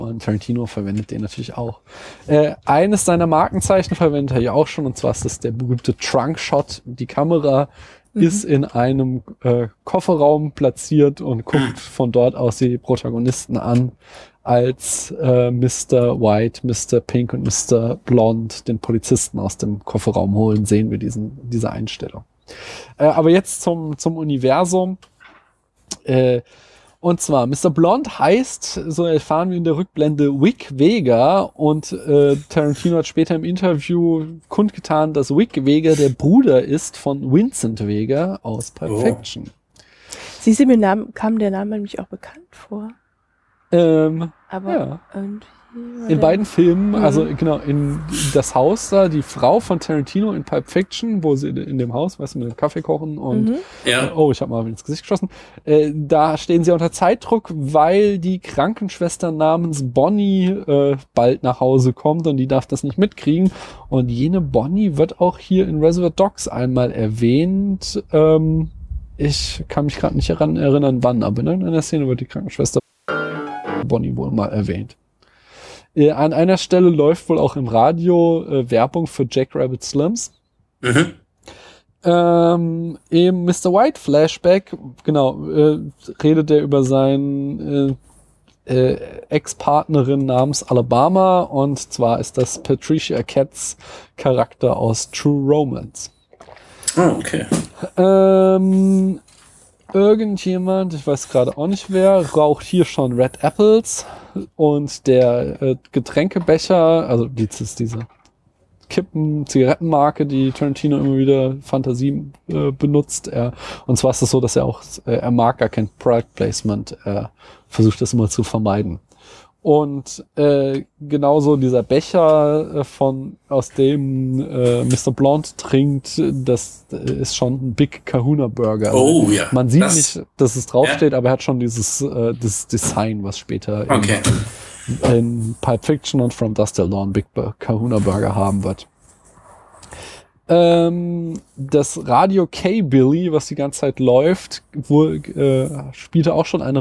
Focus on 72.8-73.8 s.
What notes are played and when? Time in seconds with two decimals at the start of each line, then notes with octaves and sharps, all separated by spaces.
73.08 D#2 A3 B3 C5 D5 F6
73.31 D3 A4
73.47 F#5 G#5
73.64 G2 D3 D#3 F3 G#3 B3